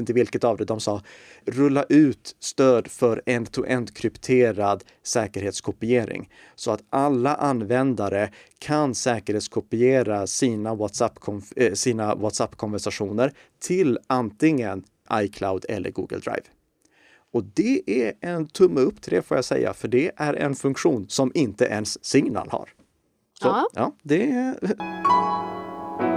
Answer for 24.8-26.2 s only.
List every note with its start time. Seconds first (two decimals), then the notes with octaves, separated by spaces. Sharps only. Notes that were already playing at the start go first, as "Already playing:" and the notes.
Already playing: F#3 E4 G#5
25.05 C#6
25.09 B5
25.99 F#3 B3 E4